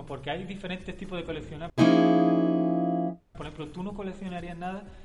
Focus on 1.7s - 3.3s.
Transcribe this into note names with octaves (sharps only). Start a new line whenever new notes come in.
F3 A#3 C#4 D#4 E4 G#4